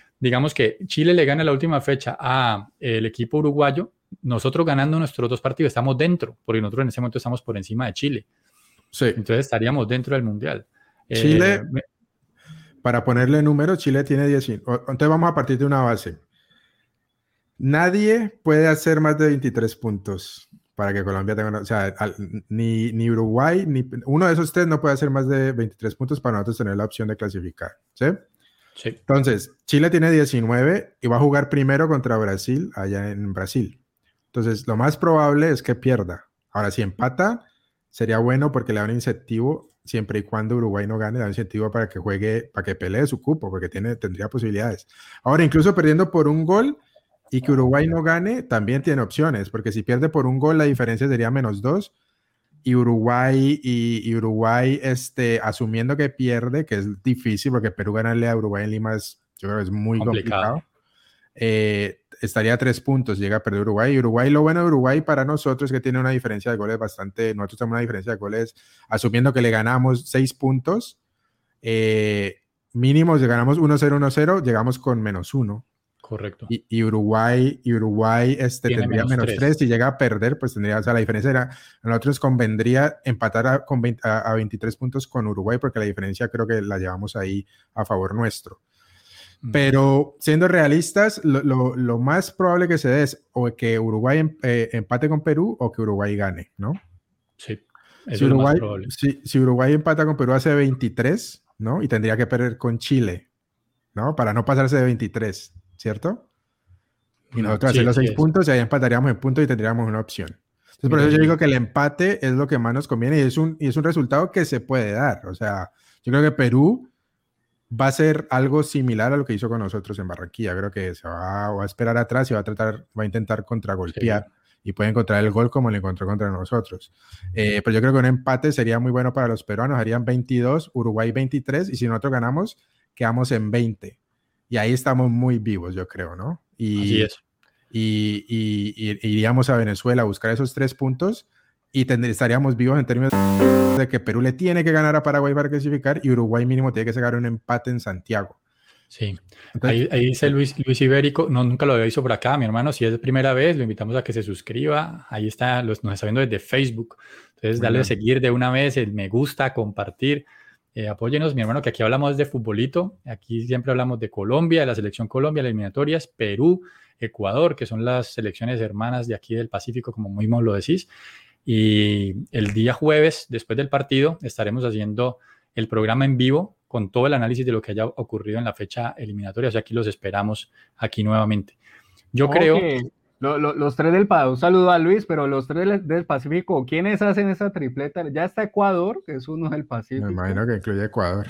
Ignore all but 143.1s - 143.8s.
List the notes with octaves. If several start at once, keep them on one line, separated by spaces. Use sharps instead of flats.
G2
G3 C4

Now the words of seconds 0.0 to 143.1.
digamos que Chile le gana la última fecha a el equipo uruguayo, nosotros ganando nuestros dos partidos estamos dentro, porque nosotros en ese momento estamos por encima de Chile. Entonces estaríamos dentro del Mundial. Chile, eh, para ponerle número, Chile tiene 10. Entonces vamos a partir de una base. Nadie puede hacer más de 23 puntos para que Colombia tenga, o sea, ni, ni, Uruguay, ni uno de esos tres no puede hacer más de 23 puntos para nosotros tener la opción de clasificar, ¿sí? Sí. Entonces, Chile tiene 19 y va a jugar primero contra Brasil allá en Brasil. Entonces, lo más probable es que pierda. Ahora, si empata, sería bueno porque le da un incentivo, siempre y cuando Uruguay no gane, le da un incentivo para que juegue, para que pelee su cupo, porque tiene, tendría posibilidades. Ahora, incluso perdiendo por un gol, y que Uruguay no gane, también tiene opciones, porque si pierde por un gol, la diferencia sería menos dos. Y Uruguay, y, Uruguay, este, asumiendo que pierde, que es difícil, porque Perú ganarle a Uruguay en Lima es, yo creo que es muy complicado. Eh, estaría a tres puntos, llega a perder Uruguay. Y Uruguay, lo bueno de Uruguay para nosotros es que tiene una diferencia de goles bastante, nosotros tenemos una diferencia de goles, asumiendo que le ganamos seis puntos, eh, mínimo, si ganamos 1-0, 1-0, llegamos con menos uno. Correcto. Y, Uruguay, y Uruguay este, tendría menos 3. Si llega a perder, pues tendría, o sea, la diferencia era, a nosotros convendría empatar a, con a, 23 puntos con Uruguay, porque la diferencia creo que la llevamos ahí a favor nuestro. Pero siendo realistas, lo, más probable que se dé es o que Uruguay em, eh, empate con Perú o que Uruguay gane, ¿no? Sí. Si Uruguay, si, Uruguay empata con Perú hace 23, ¿no? Y tendría que perder con Chile, ¿no? Para no pasarse de 23, ¿cierto? Y nosotros sí, los seis puntos y ahí empataríamos en puntos y tendríamos una opción. Entonces, por eso yo digo que el empate es lo que más nos conviene y es un, y es un resultado que se puede dar. O sea, yo creo que Perú va a ser algo similar a lo que hizo con nosotros en Barranquilla. Creo que se va, a esperar atrás y va a tratar, va a intentar contragolpear y puede encontrar el gol como lo encontró contra nosotros. Eh, pero yo creo que un empate sería muy bueno para los peruanos. Harían 22, Uruguay 23 y si nosotros ganamos, quedamos en 20. Y ahí estamos muy vivos, yo creo, ¿no? Y, Así es. Y, y, iríamos a Venezuela a buscar esos tres puntos y estaríamos vivos en términos